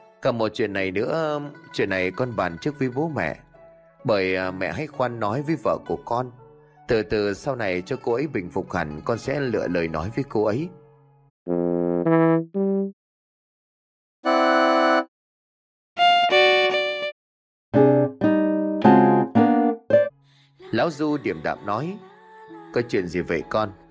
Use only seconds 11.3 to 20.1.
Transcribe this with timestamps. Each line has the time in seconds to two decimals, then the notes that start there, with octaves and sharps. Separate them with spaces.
11.47 F2
12.06 E3
12.55 G3
14.25 C4 E4 D5 F#5 F#6
15.98 F5
16.31 F#4 D5
16.71 D5
17.74 C3 D4 G#4
18.21 G3 D#4
18.84 C#3 G#3 C4 F4 F#4 A5
19.35 A#3 B3 D4 A#4
19.90 C5 D5